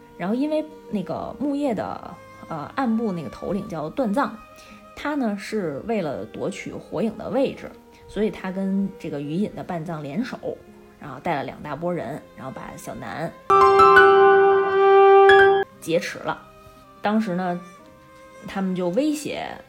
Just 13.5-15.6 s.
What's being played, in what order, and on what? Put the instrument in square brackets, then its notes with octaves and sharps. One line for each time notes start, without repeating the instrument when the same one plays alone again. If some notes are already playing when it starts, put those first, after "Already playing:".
Already playing: [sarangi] G4 [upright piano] D6 E6
[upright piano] C6
E6
F#6
[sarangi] G4
[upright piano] G#6
G6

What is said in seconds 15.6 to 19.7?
劫持了。当时呢，他们就威胁